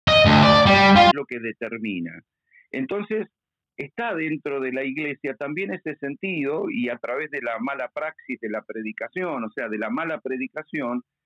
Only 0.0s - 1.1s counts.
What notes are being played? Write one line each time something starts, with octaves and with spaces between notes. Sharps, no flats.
D#5
D2
D5
G3
F4